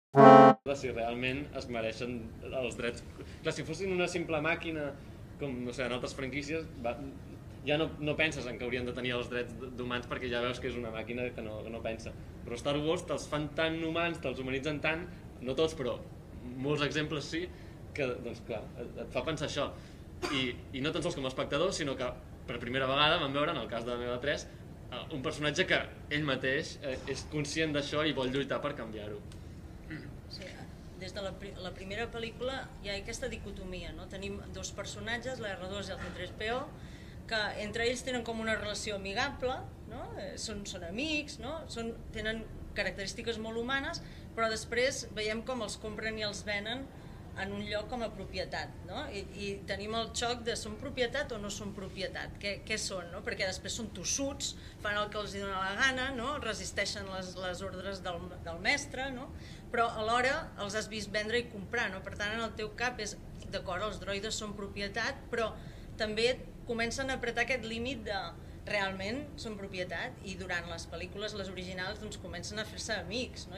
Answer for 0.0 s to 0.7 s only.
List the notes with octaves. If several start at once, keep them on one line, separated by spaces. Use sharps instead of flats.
C#3 A3 C4